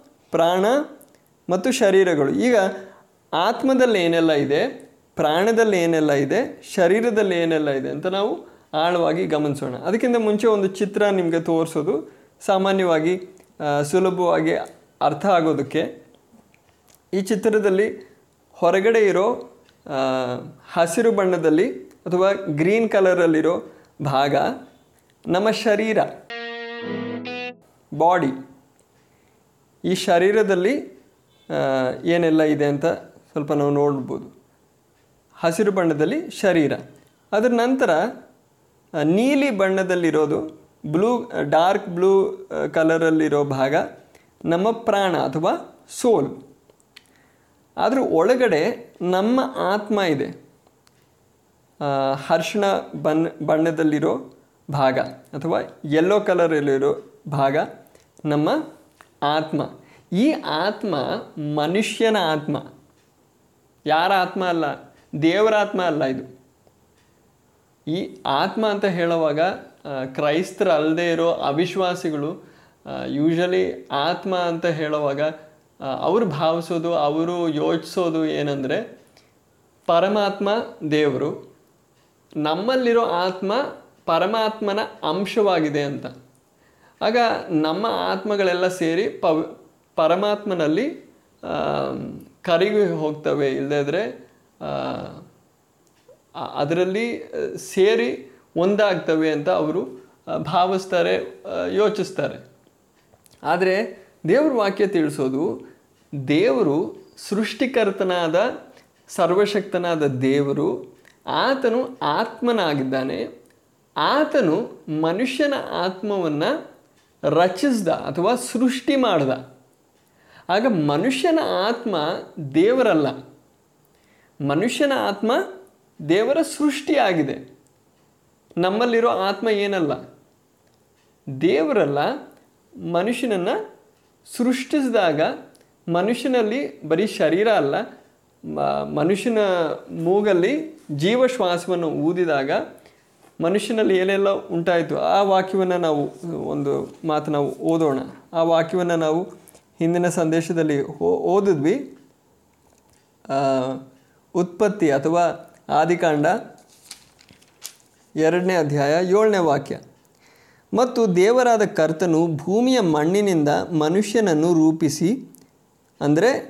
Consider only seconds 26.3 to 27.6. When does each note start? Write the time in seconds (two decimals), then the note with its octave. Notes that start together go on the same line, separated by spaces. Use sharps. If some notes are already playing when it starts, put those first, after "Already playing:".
Already playing: A#3
26.81 A2 F3 G#3 B3 E4
27.27 B3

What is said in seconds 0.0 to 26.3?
ಪ್ರಾಣ ಮತ್ತು ಶರೀರಗಳು. ಈಗ ಆತ್ಮದಲ್ಲಿ ಏನೆಲ್ಲ ಇದೆ, ಪ್ರಾಣದಲ್ಲಿ ಏನೆಲ್ಲ ಇದೆ, ಶರೀರದಲ್ಲಿ ಏನೆಲ್ಲ ಇದೆ ಅಂತ ನಾವು ಆಳವಾಗಿ ಗಮನಿಸೋಣ. ಅದಕ್ಕಿಂತ ಮುಂಚೆ ಒಂದು ಚಿತ್ರ ನಿಮಗೆ ತೋರಿಸೋದು. ಸಾಮಾನ್ಯವಾಗಿ ಸುಲಭವಾಗಿ ಅರ್ಥ ಆಗೋದಕ್ಕೆ ಈ ಚಿತ್ರದಲ್ಲಿ ಹೊರಗಡೆ ಇರೋ ಹಸಿರು ಬಣ್ಣದಲ್ಲಿ ಅಥವಾ ಗ್ರೀನ್ ಕಲರಲ್ಲಿರೋ ಭಾಗ ನಮ್ಮ ಶರೀರ,